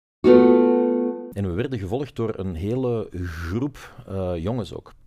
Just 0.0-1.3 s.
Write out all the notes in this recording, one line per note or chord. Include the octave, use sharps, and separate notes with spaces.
A3 B3 F4 F#4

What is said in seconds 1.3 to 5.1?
En we werden gevolgd door een hele groep uh, jongens ook.